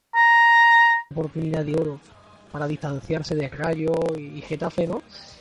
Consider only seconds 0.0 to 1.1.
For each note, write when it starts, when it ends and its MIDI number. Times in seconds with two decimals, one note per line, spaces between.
0.15 0.98 82